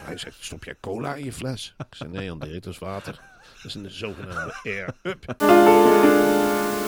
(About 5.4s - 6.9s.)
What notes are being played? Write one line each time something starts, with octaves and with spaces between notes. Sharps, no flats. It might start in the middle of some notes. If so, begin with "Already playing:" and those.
Already playing: G#3 D4
F4
A4
G#3
D4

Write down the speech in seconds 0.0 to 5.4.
Hij zegt, stop jij cola in je fles? Ik zeg, nee, André, het is water. Dat is een zogenaamde air-up.